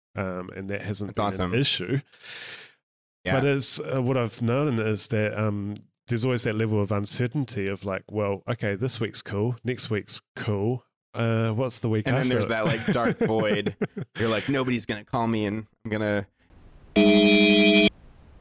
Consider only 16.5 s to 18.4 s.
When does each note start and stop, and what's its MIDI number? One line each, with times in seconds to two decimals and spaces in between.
16.96 17.87 55
16.96 17.87 56
16.96 17.87 63
16.96 17.87 68
16.96 17.87 76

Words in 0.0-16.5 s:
um, and that hasn't That's been awesome. an issue. Yeah. But as uh, what I've known is that um, there's always that level of uncertainty of like, well, okay, this week's cool, next week's cool. Uh, what's the week? And after? then there's that like dark void. You're like, nobody's gonna call me, and I'm gonna